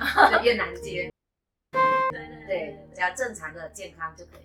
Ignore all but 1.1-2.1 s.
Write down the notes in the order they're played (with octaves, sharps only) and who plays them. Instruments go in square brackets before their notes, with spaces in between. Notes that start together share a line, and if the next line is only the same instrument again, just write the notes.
[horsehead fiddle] C5